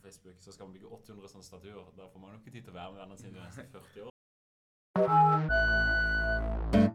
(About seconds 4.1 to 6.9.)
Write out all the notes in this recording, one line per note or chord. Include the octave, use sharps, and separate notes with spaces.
F#3 G4 B4 D#5
D#3 G#4 G#5 E6
A1 E5 F#6
G2 A3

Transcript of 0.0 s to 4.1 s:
Facebook, så skal man bygge 800 sånne statuer. Da får man jo ikke tid til å være med vennene sine de neste 40